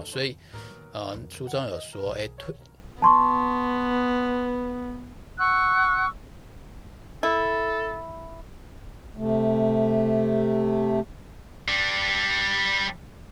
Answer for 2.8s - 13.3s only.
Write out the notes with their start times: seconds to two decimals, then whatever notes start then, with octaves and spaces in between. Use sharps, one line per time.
3.02 B3 A5 C6 C#6
5.39 F#5 C#6 E6 F#6
7.23 E4 A4
9.17 C3 A3
11.68 G3 D4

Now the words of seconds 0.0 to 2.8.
哦，所以，呃，书中有说，哎，退